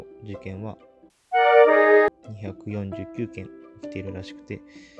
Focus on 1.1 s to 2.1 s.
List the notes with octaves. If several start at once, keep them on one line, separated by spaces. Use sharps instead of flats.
A#4 D5 F#5
D#4 G#4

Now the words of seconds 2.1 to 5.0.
249件 起きているらしくて、